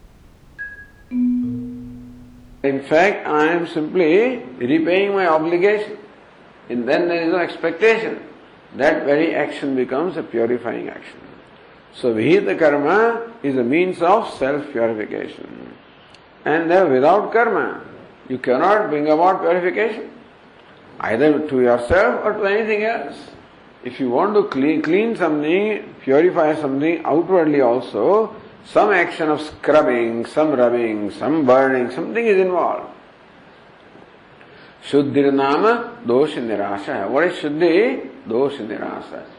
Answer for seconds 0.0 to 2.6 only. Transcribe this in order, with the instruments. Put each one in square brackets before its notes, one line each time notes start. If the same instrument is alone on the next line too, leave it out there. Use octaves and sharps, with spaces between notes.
[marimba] G#6
B3
A#2